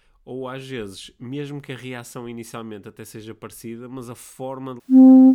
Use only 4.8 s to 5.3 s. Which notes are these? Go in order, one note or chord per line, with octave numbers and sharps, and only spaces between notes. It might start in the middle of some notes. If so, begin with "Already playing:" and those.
C4